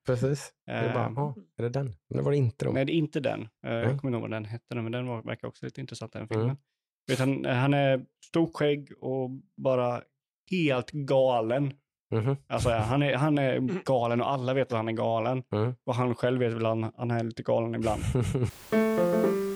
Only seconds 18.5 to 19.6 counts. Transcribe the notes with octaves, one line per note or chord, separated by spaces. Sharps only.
A3
F3
A3
G3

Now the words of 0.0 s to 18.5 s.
Precis. Det är bara, Eh, ja, är det den? Men det var det inte då. Nej, det är inte den. Eh, Mm. Jag kommer inte ihåg vad den hette, men den var, verkar också lite intressant, den filmen. Mm. Vet han, han är stort skägg och bara helt galen. Mhm. Alltså, han, är, han är galen och alla vet att han är galen. Mm. Och han själv vet väl att han, är lite galen ibland.